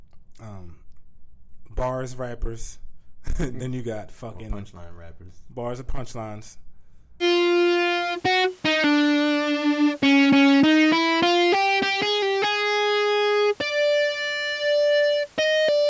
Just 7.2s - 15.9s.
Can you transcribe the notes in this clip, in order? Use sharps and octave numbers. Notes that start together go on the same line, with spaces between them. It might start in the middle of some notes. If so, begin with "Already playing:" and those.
Already playing: F4
F#4
D#4
D4
C#4
C#4
D#4
E4
F4
G4
G4
G#4
G4
G#4
D5
D#5
D5